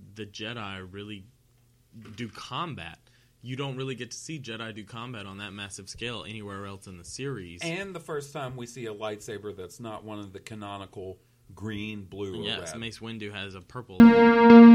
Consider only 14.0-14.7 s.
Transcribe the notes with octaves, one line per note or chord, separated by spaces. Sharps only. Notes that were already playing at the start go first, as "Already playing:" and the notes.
Already playing: A#3
A#3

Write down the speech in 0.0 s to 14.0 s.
the Jedi really do combat. You don't really get to see Jedi do combat on that massive scale anywhere else in the series. And the first time we see a lightsaber that's not one of the canonical green, blue, or yes, red. Mace Windu has a purple